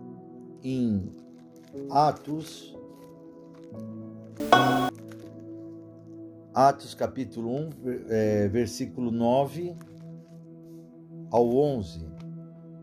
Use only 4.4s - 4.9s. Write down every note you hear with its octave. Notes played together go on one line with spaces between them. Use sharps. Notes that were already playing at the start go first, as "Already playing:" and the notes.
Already playing: A3 D4
C3 F#4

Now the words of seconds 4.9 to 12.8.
Atos capítulo 1, é, versículo 9 ao 11.